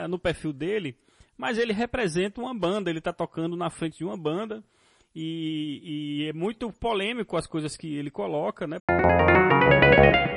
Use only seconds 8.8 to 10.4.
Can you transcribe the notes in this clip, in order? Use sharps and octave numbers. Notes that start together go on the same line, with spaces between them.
F2 F4
F#4
F2
G#4
D#3 A#4
F4
F#3 F#4
C#3 A#4
B4
C#2 C#5
C#2 B4
C#5
C#2
D#5
F5